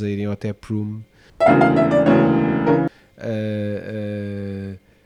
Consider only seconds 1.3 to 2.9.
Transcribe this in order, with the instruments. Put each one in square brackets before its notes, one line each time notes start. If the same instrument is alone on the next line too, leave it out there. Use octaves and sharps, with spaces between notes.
[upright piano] E5
E1 D2 C#3 E3 F5
F5
E5
D5
E1 D2 C#3 E3 C#5
C#3 E3 A#4